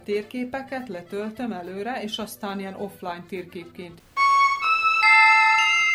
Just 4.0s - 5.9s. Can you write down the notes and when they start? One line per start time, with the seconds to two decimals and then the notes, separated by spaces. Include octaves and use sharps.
4.17 C#6
4.63 E6
5.03 A5 C7
5.59 F7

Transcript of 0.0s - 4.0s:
térképeket letöltöm előre, és aztán ilyen offline térképként